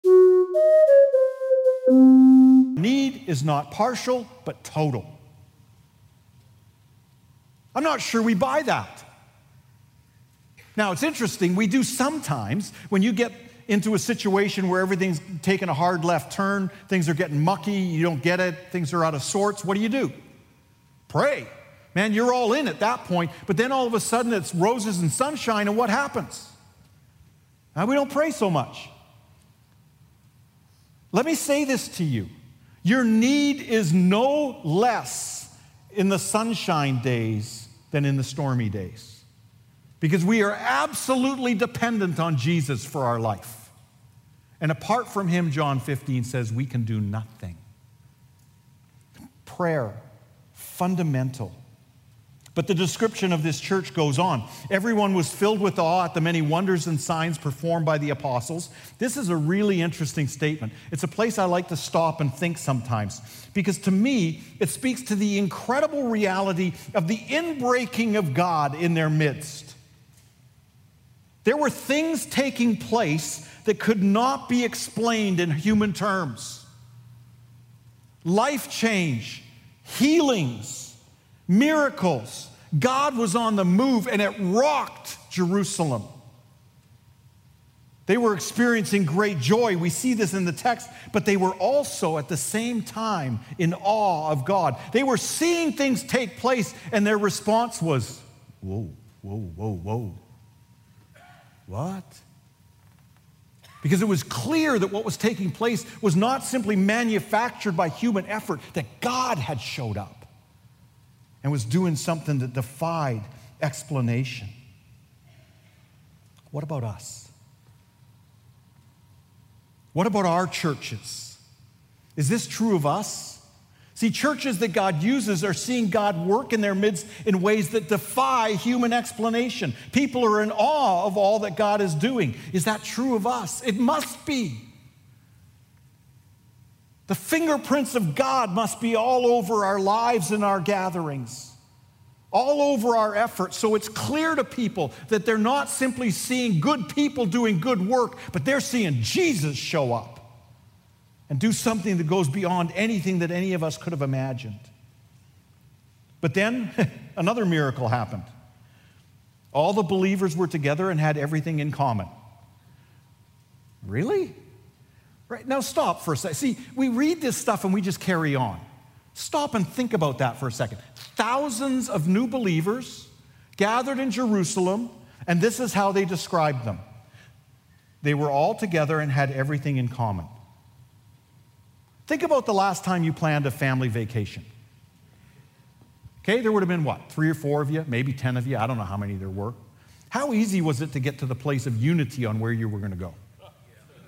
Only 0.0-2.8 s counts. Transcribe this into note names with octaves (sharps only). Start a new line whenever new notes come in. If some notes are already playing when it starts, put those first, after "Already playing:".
F#4
D#5
C#5
C5
C5
C4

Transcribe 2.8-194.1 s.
need is not partial, but total. I'm not sure we buy that. Now, it's interesting, we do sometimes when you get into a situation where everything's taking a hard left turn, things are getting mucky, you don't get it, things are out of sorts, what do you do? Pray. Man, you're all in at that point, but then all of a sudden it's roses and sunshine, and what happens? Now, we don't pray so much. Let me say this to you your need is no less in the sunshine days than in the stormy days because we are absolutely dependent on Jesus for our life. And apart from Him, John 15 says, we can do nothing. Prayer, fundamental. But the description of this church goes on. Everyone was filled with awe at the many wonders and signs performed by the apostles. This is a really interesting statement. It's a place I like to stop and think sometimes because to me, it speaks to the incredible reality of the inbreaking of God in their midst. There were things taking place that could not be explained in human terms life change, healings miracles. God was on the move and it rocked Jerusalem. They were experiencing great joy. We see this in the text, but they were also at the same time in awe of God. They were seeing things take place, and their response was, Whoa, whoa, whoa, whoa. What? Because it was clear that what was taking place was not simply manufactured by human effort, that God had showed up and was doing something that defied explanation. What about us? What about our churches? Is this true of us? See, churches that God uses are seeing God work in their midst in ways that defy human explanation. People are in awe of all that God is doing. Is that true of us? It must be. The fingerprints of God must be all over our lives and our gatherings, all over our efforts. So it's clear to people that they're not simply seeing good people doing good work, but they're seeing Jesus show up and do something that goes beyond anything that any of us could have imagined. But then another miracle happened. All the believers were together and had everything in common. Really? Right? Now, stop for a second. See, we read this stuff and we just carry on. Stop and think about that for a second. Thousands of new believers gathered in Jerusalem, and this is how they described them they were all together and had everything in common. Think about the last time you planned a family vacation. Okay, there would have been what, three or four of you, maybe 10 of you, I don't know how many there were. How easy was it to get to the place of unity on where you were going to go?